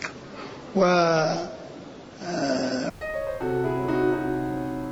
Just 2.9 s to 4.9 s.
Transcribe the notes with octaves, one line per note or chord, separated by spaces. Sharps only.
D#5
C#5
C5
C3 F#4 A4
E4 G#4
F#3 C4
D#4 F#4
C3 D#4 F#4
F#3 C4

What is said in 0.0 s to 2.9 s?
و